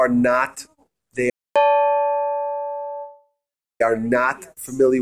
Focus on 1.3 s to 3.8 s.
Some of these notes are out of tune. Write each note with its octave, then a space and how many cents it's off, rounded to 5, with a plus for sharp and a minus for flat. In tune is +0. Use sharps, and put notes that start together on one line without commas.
D5 -40 A5 -5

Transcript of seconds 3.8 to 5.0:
are not familiar